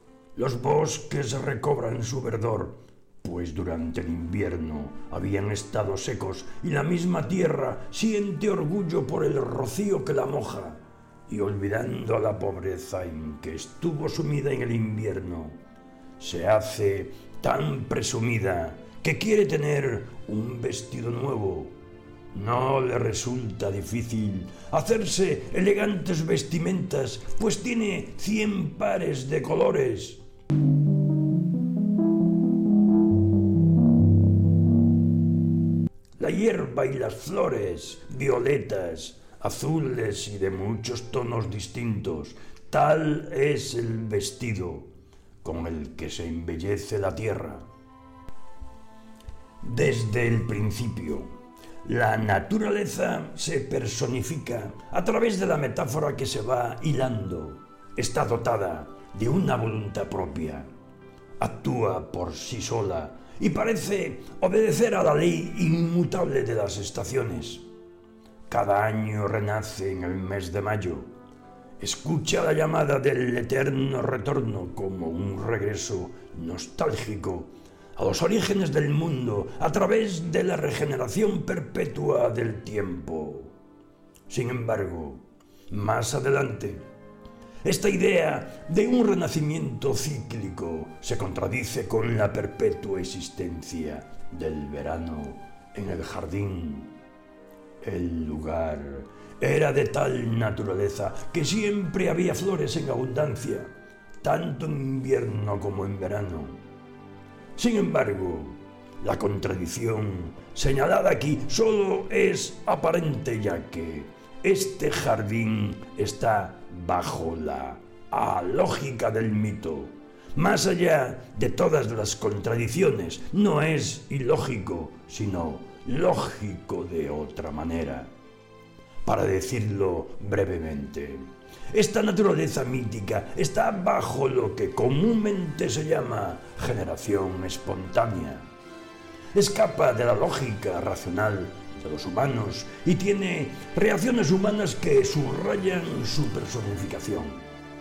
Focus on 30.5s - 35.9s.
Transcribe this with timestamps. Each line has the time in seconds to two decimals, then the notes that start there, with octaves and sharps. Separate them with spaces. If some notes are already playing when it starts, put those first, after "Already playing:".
Already playing: D3 G3 C4 D#4
30.63 C4
30.86 G3
31.09 D#4
31.32 F3
31.54 B3
31.76 G#3
31.98 E4
32.20 F3
32.43 B3
32.66 G#3
32.88 E4
33.10 G2
33.33 G3
33.55 E3
33.77 A#3
33.99 G2
34.22 G3
34.44 E3
34.67 A#3